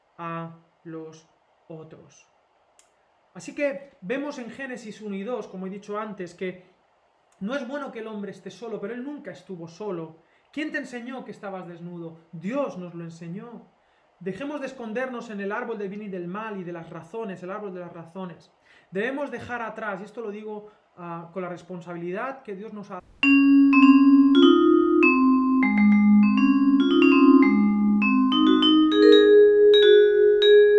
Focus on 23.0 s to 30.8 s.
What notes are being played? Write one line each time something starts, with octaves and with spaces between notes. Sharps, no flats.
C#4
C4
C#4
F4
D#4
C4
G#3
G#3
G#3
C4
C#4
F4
D#4
C#4
C4
G#3
C4
D#4
F#4
D#4
G#4
A#4
G#4
G#4
F#4
G#4